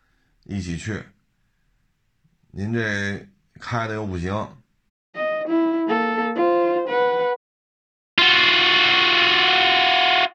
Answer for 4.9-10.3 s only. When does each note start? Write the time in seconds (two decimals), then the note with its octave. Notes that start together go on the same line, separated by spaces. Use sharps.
5.15 D#5
5.48 E4
5.87 A#3 A4
6.35 F4 C5
6.88 B4 F#5
8.18 F4 F#4